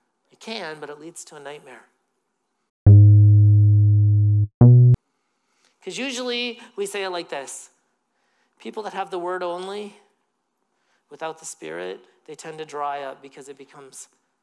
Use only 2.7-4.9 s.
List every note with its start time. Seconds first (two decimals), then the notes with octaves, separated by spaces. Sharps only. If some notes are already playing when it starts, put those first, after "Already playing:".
2.87 G#2
4.61 B2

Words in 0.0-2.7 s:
You can, but it leads to a nightmare.